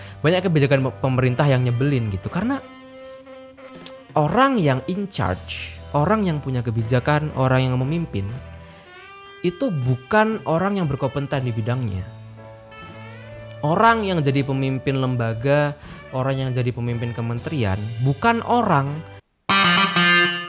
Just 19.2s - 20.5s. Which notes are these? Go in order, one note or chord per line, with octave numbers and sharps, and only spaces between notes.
G3
F3
G3
F3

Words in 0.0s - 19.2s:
banyak kebijakan pe- pemerintah yang nyebelin gitu. Karena orang yang in charge orang yang punya kebijakan orang yang memimpin itu bukan orang yang berkompeten di bidangnya. Orang yang jadi pemimpin lembaga orang yang jadi pemimpin kementerian bukan orang